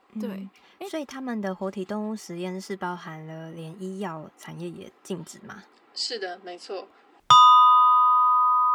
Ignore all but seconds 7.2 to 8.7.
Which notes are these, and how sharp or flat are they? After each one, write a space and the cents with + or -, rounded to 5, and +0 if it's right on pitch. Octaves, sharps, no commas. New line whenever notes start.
B5 +15 D#6 +0